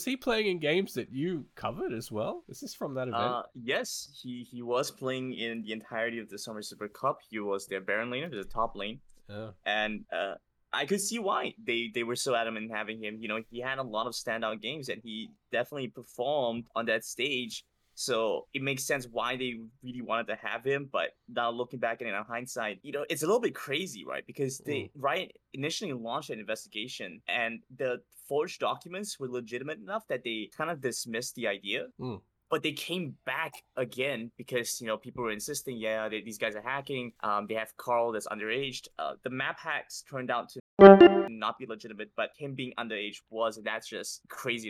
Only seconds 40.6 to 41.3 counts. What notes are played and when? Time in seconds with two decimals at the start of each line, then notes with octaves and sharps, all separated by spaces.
40.81 G3 G4
41.01 F4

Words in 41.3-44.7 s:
not be legitimate, but him being underage was, and that's just crazy